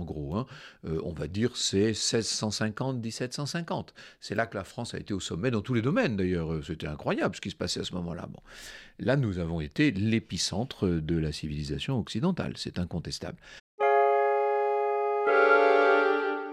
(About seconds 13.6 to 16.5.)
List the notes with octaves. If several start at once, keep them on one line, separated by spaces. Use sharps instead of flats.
G#4 C#5 F5
D4 G4 A4 B4 C#5 F5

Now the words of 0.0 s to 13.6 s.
gros. Hein. Euh, on va dire c'est 1650-1750. C'est là que la France a été au sommet dans tous les domaines d'ailleurs. Euh, c'était incroyable ce qui se passait à ce moment-là. Bon. Là nous avons été l'épicentre de la civilisation occidentale, c'est incontestable.